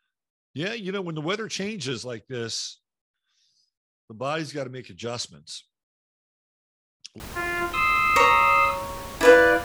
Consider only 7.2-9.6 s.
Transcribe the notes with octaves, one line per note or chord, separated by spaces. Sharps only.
F4
C6 D#6 E6
C#5 A#5
E4 B4 D5 F5